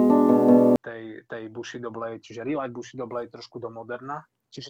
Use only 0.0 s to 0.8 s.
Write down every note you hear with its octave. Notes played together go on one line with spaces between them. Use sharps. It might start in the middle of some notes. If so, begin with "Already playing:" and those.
Already playing: B2 G#3
D4
B2
B2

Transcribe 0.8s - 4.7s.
tej, tej Bushido Blade, čiže relight Bushido Blade trošku do moderna. Čiže